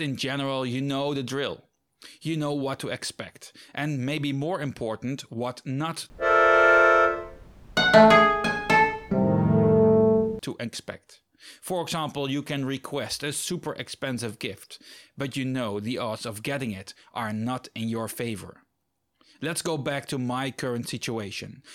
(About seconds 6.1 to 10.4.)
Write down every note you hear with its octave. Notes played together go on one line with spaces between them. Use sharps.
F4 A4 A#4 C5 D5 E5
F#5
A3
G#4
G#5
A4
F2 A2 C3 D#3 G3
A3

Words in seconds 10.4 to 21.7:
to expect. For example, you can request a super expensive gift, but you know the odds of getting it are not in your favor. Let's go back to my current situation.